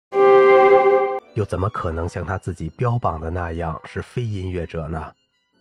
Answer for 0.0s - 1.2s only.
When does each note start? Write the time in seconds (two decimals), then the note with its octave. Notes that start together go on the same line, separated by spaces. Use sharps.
0.15 G4 C5